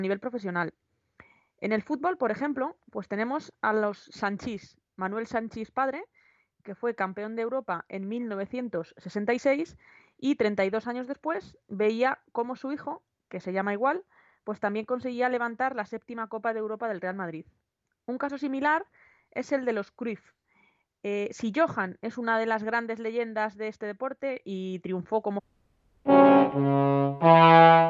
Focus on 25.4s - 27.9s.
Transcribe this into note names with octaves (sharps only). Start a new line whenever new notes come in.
D2 C3 F#3 C#4
C#3
E3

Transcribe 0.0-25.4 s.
nivel profesional. En el fútbol, por ejemplo, pues tenemos a los Sanchís, Manuel Sanchís padre, que fue campeón de Europa en 1966 y 32 años después veía cómo su hijo, que se llama igual, pues también conseguía levantar la séptima Copa de Europa del Real Madrid. Un caso similar es el de los Cruyff. Eh, si Johan es una de las grandes leyendas de este deporte y triunfó como